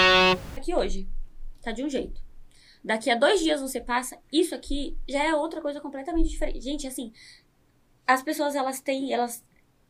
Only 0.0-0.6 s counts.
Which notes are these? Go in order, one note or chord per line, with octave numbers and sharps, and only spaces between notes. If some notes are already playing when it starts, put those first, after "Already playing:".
Already playing: F#3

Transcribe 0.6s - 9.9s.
aqui hoje, tá de um jeito. Daqui a dois dias você passa, isso aqui já é outra coisa completamente diferente. Gente, assim, as pessoas elas têm, elas.